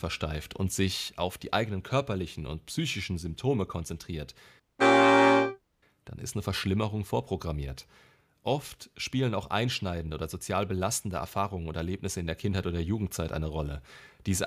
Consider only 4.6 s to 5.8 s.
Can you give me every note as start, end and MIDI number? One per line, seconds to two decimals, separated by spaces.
4.81 5.43 46
4.81 5.45 61
4.81 5.48 67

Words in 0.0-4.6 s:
versteift und sich auf die eigenen körperlichen und psychischen Symptome konzentriert,